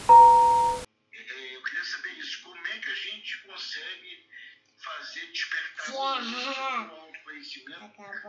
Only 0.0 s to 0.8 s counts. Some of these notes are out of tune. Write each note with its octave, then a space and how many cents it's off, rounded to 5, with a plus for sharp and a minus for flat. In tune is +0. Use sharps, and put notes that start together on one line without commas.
B4 +20 A#5 +0